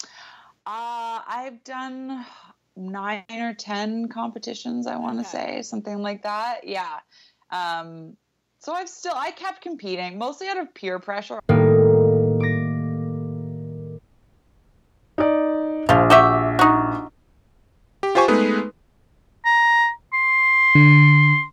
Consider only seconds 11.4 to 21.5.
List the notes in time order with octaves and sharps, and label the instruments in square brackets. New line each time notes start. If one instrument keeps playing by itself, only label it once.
[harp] A2 D#3 G3 A#3 D#4
D6 A#6
[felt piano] D#4 D5
[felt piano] A#1 [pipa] F3 F4
[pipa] F#4 G4 E5
D#4 F#4
[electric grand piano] G4
F4 G4 C5 G#5 C#6
G#3 A3 B3 D#4 G#4 B4
[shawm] A#5
C6
[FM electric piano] D3